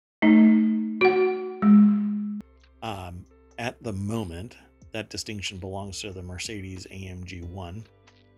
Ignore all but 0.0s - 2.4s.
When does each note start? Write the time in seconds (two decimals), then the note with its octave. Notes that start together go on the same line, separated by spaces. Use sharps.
0.22 A3 D#4
1.01 F#4 F#5
1.62 G#3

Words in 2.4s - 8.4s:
um, at the moment. That distinction belongs to the Mercedes AMG 1.